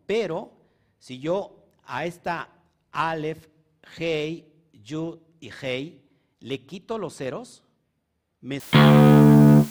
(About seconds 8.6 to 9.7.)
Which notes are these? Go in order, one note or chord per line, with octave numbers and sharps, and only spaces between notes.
D2